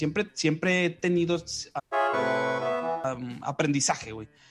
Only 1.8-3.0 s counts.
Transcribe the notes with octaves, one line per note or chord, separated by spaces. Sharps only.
F4 G#4 C#5 E5
A2 C3 E4 B4 C#6
B3 E5
E3